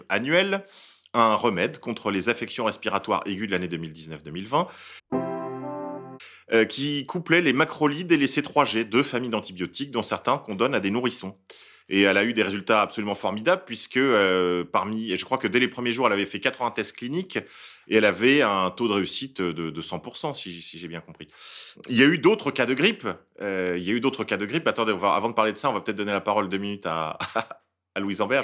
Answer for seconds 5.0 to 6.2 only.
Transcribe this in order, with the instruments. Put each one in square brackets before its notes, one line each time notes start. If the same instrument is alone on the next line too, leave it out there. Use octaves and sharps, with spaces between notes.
[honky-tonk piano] C3 F3 C4 G4 C5 [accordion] E4
[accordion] D4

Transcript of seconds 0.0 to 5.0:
annuelle, un remède contre les affections respiratoires aiguës de l'année 2019-2020,